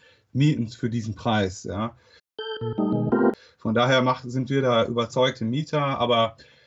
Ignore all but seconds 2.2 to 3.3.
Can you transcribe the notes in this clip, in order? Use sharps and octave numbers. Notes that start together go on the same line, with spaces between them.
A4 G6
A#2 A4
G3 A3 D#4
B2 D#3 G#3
A3 B3 C4 F4 G4 A#4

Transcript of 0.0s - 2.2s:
mieten für diesen Preis. Ja.